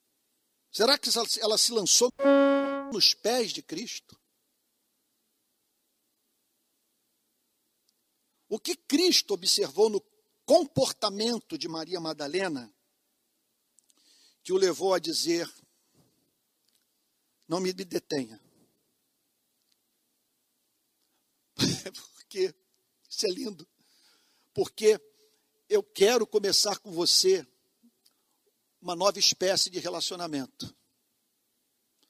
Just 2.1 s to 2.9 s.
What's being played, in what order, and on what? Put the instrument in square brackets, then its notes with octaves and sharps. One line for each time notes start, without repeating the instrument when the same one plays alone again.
[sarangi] C#4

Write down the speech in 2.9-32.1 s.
nos pés de Cristo? O que Cristo observou no comportamento de Maria Madalena que o levou a dizer: Não me detenha. Porque isso é lindo. Porque eu quero começar com você uma nova espécie de relacionamento.